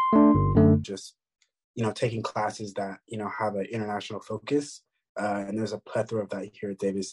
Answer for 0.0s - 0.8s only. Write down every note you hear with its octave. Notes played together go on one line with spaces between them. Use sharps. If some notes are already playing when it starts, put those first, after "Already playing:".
Already playing: C6
A3 D4
G1
F#2 D3 A3